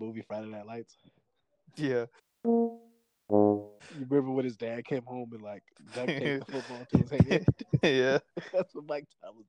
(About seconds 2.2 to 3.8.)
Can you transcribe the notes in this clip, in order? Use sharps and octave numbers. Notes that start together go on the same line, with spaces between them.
A#3
G#2